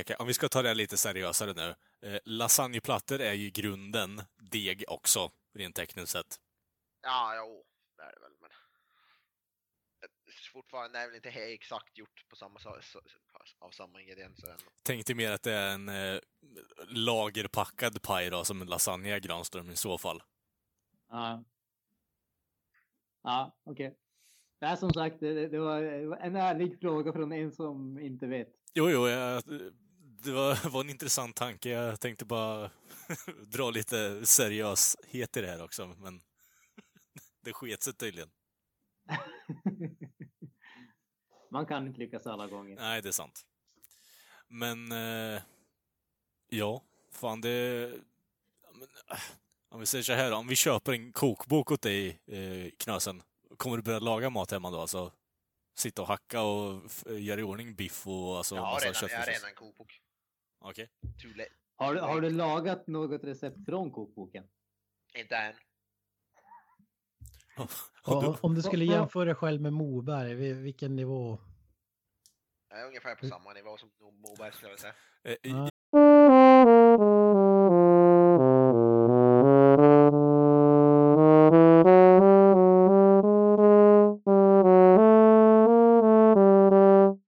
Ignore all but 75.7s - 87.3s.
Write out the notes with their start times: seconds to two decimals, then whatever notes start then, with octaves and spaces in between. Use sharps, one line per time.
75.94 D4
76.29 C4
76.64 A#3
76.98 G#3
77.34 G3
77.69 F3
78.38 C3
78.72 A#2
79.08 B2
79.42 C#3
79.77 D3
80.12 D3
81.16 D#3
81.51 E3
81.85 F#3
82.20 G3
82.54 F#3
82.88 G3
83.23 G#3
83.58 G#3
84.27 G3
84.62 F#3
84.98 A3
85.67 A#3
86.01 A3
86.35 G3
86.71 G3